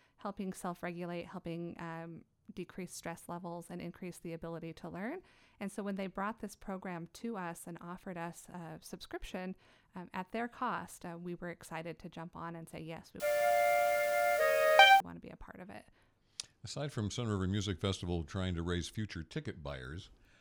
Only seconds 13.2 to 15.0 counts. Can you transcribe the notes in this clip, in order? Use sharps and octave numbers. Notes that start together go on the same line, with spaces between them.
D5 F5
A#4 C#5 D#5
G5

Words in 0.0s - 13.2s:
helping self regulate, helping um, decrease stress levels and increase the ability to learn. And so when they brought this program to us and offered us a subscription um, at their cost, uh, we were excited to jump on and say, yes, we